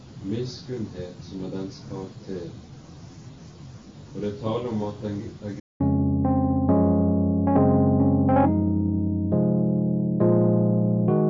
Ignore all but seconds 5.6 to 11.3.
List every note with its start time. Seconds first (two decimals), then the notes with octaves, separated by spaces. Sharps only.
5.80 F2 C#3 G#3 C#4
6.25 C4
6.68 F#2 F3 G#3 C#4
7.47 C#4
7.55 F#2 C#3 G#3 C4
8.00 C#4
8.29 C4
8.36 C#4
8.43 F#2 F3 G#3 D#4
9.32 C3 F3 G#3
10.20 A#2 F3 G#3
11.08 D#3 G#3 F#4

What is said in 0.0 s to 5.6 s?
miskunnhet som er dens karakter. Og det er tale om at den er